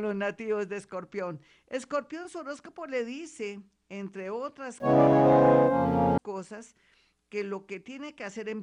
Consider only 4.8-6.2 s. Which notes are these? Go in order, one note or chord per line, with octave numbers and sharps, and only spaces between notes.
C#3 E3 G#3 B3 C#5
D5
C#5
C5
F2 C#3 F3 A#3 C#4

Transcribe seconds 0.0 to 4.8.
los nativos de Escorpión. Escorpión su horóscopo le dice, entre otras